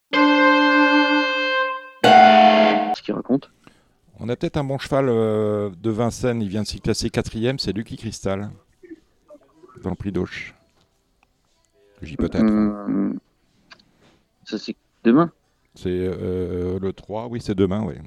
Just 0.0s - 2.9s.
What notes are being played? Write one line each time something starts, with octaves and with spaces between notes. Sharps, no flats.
D4 C5 C6
G#2 A3 F5 F#5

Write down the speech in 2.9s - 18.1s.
ce qu'il raconte. On a peut-être un bon cheval de Vincennes, il vient de s'y classer quatrième, c'est Lucky Cristal dans le prix d'Auch J'y peut-être. Euh, ça, c'est demain? C'est euh, le 3, oui, c'est demain, oui.